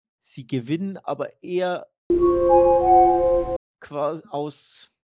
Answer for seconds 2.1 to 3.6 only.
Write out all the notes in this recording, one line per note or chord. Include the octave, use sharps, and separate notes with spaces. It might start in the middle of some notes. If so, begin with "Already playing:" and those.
Already playing: F4
C5 C#6
F4 G#5
C5 F#5
F4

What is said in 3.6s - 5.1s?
quasi aus,